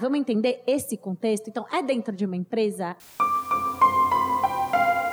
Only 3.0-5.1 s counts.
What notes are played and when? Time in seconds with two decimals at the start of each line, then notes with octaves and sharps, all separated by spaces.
3.20 D6
3.51 D6
3.81 C6
4.11 B5
4.44 G5
4.73 F5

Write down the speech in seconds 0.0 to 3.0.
vamos entender esse contexto? Então, é dentro de uma empresa?